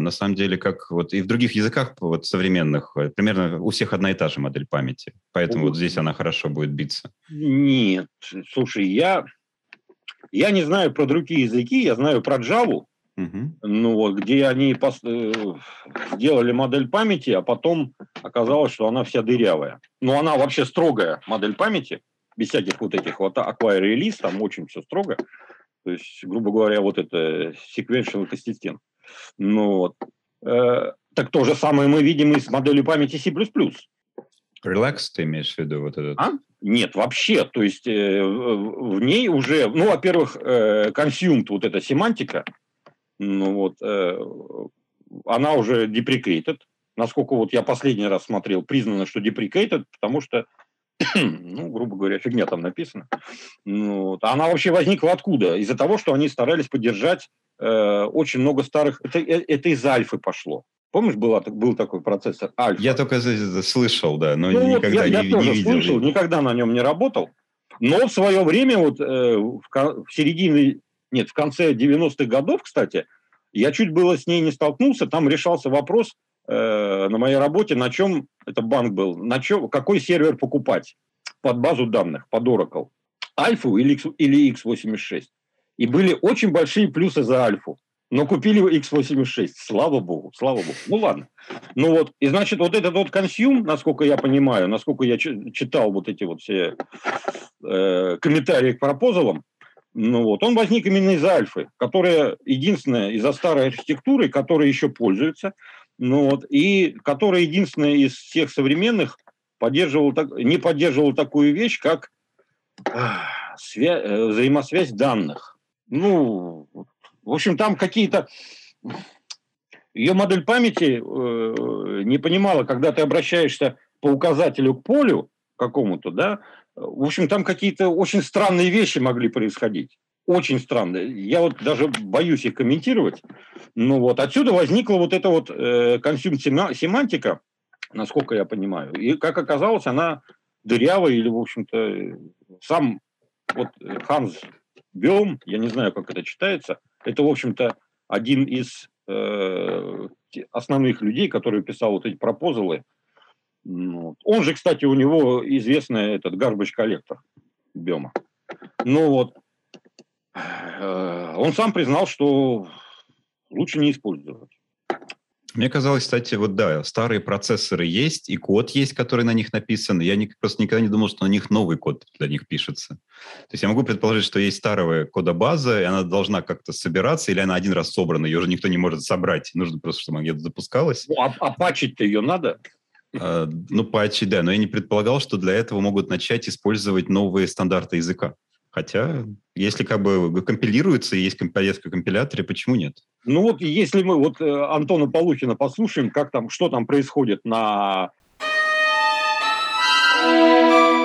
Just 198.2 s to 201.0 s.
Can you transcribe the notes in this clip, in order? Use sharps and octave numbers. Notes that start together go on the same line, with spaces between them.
D#5
A5
E6
B5 F6 G6
B3 E4
D6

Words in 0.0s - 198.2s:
На самом деле, как вот и в других языках вот современных, э, примерно у всех одна и та же модель памяти. Поэтому вот здесь она хорошо будет биться. Нет, слушай, я, я не знаю про другие языки, я знаю про Java, Угу. Ну вот, где они пос... Э, сделали модель памяти, а потом оказалось, что она вся дырявая. Но она вообще строгая модель памяти, без всяких вот этих вот acquire release, там очень все строго. То есть, грубо говоря, вот это sequential consistent. Ну вот. Э, так то же самое мы видим и с моделью памяти C++. Relax ты имеешь в виду вот этот? А? Нет, вообще. То есть э, в ней уже, ну, во-первых, э, consumed вот эта семантика, ну вот, э, она уже deprecated. Насколько вот я последний раз смотрел, признано, что deprecated, потому что, ну, грубо говоря, фигня там написана. Ну, вот. Она вообще возникла откуда? Из-за того, что они старались поддержать э, очень много старых... Это, э, это из Альфы пошло. Помнишь, была, был такой процессор Альфа? Я только слышал, да, но ну, никогда вот я, не, я тоже не видел. слышал, никогда на нем не работал. Но в свое время, вот э, в, в середине нет, в конце 90-х годов, кстати, я чуть было с ней не столкнулся, там решался вопрос э, на моей работе, на чем, это банк был, на чем, какой сервер покупать под базу данных, под Oracle. Альфу или, или X86. И были очень большие плюсы за Альфу. но купили x86. Слава богу, слава богу. Ну ладно. Ну вот, и значит, вот этот вот консюм, насколько я понимаю, насколько я читал вот эти вот все э, комментарии к пропозалам, ну вот, он возник именно из Альфы, которая единственная из-за старой архитектуры, которая еще пользуется, ну вот, и которая единственная из всех современных поддерживала, не поддерживала такую вещь, как свя- э, взаимосвязь данных. Ну, в общем, там какие-то... Ее модель памяти э, не понимала, когда ты обращаешься по указателю к полю какому-то, да, в общем, там какие-то очень странные вещи могли происходить. Очень странные. Я вот даже боюсь их комментировать. Ну вот, отсюда возникла вот эта вот э, консюм-семантика, насколько я понимаю. И, как оказалось, она дырявая или, в общем-то, сам вот Ханс Бем, я не знаю, как это читается, это, в общем-то, один из э, основных людей, который писал вот эти пропозалы. Ну, он же, кстати, у него известный этот garbage коллектор Бема. Ну вот, э, он сам признал, что лучше не использовать. Мне казалось, кстати, вот да, старые процессоры есть, и код есть, который на них написан. Я не, просто никогда не думал, что на них новый код для них пишется. То есть я могу предположить, что есть старая кодобаза, и она должна как-то собираться, или она один раз собрана, ее уже никто не может собрать. Нужно просто, чтобы она где-то запускалась. Ну, а, а патчить-то ее надо? А, ну, патчить, да, но я не предполагал, что для этого могут начать использовать новые стандарты языка. Хотя, если как бы компилируется и есть поездка в компиляторе, почему нет? Ну вот если мы вот э, Антона Полухина послушаем, как там, что там происходит на